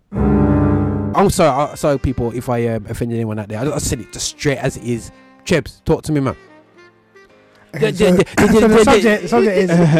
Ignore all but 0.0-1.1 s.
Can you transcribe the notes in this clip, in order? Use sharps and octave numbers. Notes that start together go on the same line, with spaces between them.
C#2 G2 D3 G3 G#3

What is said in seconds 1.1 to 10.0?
I'm sorry. uh, sorry, people, if I um, offended anyone out there. I, I said it just straight as it is. Chebs, talk to me, man. Okay, The- so, the- the- so the- the the- subject, subject is,